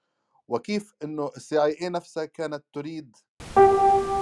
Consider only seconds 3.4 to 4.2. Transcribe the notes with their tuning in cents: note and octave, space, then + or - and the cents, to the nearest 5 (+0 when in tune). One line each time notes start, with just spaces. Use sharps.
G4 +5